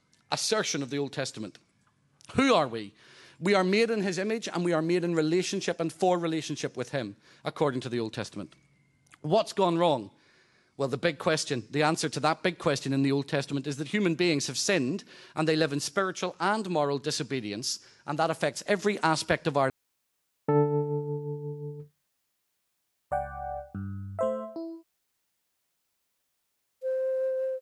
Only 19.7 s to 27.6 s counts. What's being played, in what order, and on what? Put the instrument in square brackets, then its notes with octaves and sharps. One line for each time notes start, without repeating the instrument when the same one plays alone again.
[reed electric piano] D3 A4
[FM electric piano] C#2 D5 F#5 G5
G2
A3 C5 E5
E4
[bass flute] C5